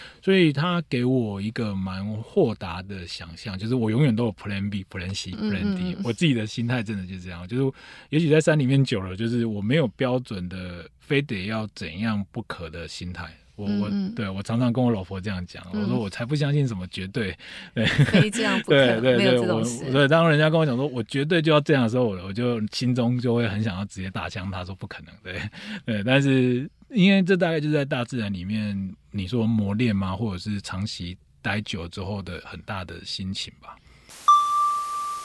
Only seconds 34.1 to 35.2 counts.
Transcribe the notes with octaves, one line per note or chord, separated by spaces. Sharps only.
D6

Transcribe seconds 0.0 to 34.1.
所以他给我一个蛮豁达的想象，就是我永远都有 Plan B、Plan C、Plan D。我自己的心态真的就是这样，就是也许在山里面久了，就是我没有标准的非得要怎样不可的心态，我我对我常常跟我老婆这样讲，我说我才不相信什么绝对，对，非这样不 可，对对对，没有这种事。对，当人家跟我讲说我绝对就要这样的时候，我我就心中就会很想要直接打枪，他说不可能，对对。但是因为这大概就是在大自然里面，你说磨练吗？或者是长期待久之后的很大的心情吧。